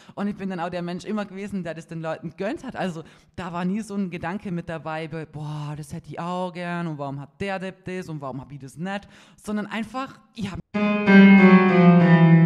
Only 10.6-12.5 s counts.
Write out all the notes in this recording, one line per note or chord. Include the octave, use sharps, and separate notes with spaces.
G#3
G3
F#3
F3
E3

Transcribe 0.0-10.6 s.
Und ich bin dann auch der Mensch immer gewesen, der das den Leuten gönnt hat. Also da war nie so ein Gedanke mit dabei, boah, das hätte ich auch gern und warum hat der Depp das und warum habe ich das nicht, sondern einfach, ich habe